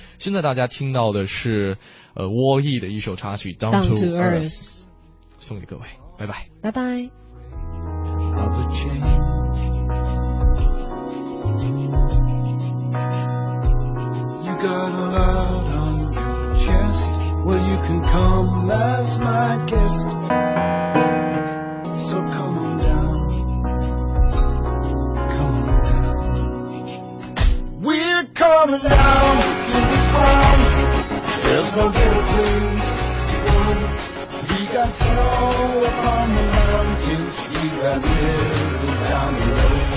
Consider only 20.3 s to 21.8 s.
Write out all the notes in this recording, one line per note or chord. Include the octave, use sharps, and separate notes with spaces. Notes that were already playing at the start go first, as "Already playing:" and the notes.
Already playing: F2 D#3 B3 D#4 B4
F2
D#3 B3 D#4 B4
D#3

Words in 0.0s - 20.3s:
现在大家听到的是 呃沃易的一首插曲《Down to Earth》，送给各位，拜拜，拜拜。Can come as my guest,